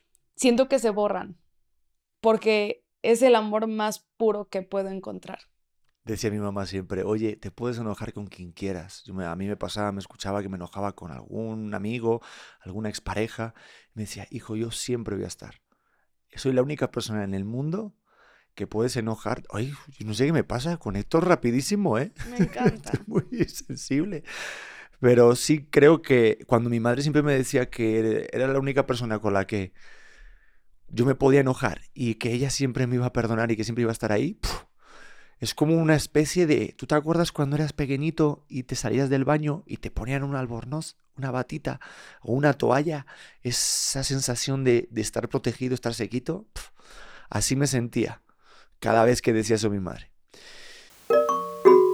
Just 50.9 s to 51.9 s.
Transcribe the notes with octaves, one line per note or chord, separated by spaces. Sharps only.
A#4 D5
C#6
F#4 G#4 B5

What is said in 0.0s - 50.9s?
siento que se borran, porque es el amor más puro que puedo encontrar. Decía mi mamá siempre, oye, te puedes enojar con quien quieras. a mí me pasaba, me escuchaba que me enojaba con algún amigo, alguna expareja. Me decía, hijo, yo siempre voy a estar. Soy la única persona en el mundo que puedes enojar. Ay, yo no sé qué me pasa, conecto rapidísimo, ¿eh? Me encanta. muy sensible. Pero sí creo que cuando mi madre siempre me decía que era la única persona con la que yo me podía enojar y que ella siempre me iba a perdonar y que siempre iba a estar ahí, es como una especie de... ¿Tú te acuerdas cuando eras pequeñito y te salías del baño y te ponían un albornoz, una batita o una toalla? Esa sensación de, estar protegido, estar sequito. así me sentía cada vez que decía eso mi madre.